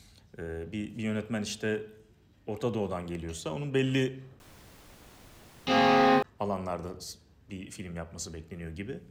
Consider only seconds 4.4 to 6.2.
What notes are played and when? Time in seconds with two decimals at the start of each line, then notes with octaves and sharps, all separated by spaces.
5.68 A#3 C4 G#4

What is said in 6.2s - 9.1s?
alanlarda bir film yapması bekleniyor gibi.